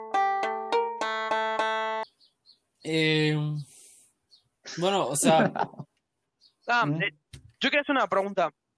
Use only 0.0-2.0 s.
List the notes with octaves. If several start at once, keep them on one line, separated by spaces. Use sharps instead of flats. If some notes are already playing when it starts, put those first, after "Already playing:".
Already playing: A3
G4
A3
A#4
A3
A3
A3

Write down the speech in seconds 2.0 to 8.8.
Eh, bueno, o sea. Ah, eh, yo quería hacer una pregunta.